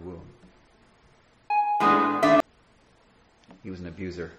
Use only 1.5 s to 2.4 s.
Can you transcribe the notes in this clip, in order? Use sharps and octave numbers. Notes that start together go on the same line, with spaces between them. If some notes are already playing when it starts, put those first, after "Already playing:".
Already playing: G#5
A2 G#3 B3 D4
A3 D4 E5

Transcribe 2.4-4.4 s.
He was an abuser.